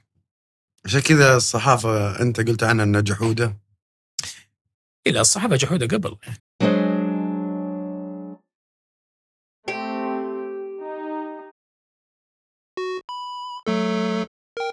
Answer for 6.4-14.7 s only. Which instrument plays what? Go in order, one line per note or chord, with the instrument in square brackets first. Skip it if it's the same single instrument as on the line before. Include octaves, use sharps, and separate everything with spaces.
[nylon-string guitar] F#3 G#3 D4 G#4 C5 D#5
[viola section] A3 C4 [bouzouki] G4
[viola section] D#4
[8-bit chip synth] F#4
B5
F#3 A3 A4
A#4 G5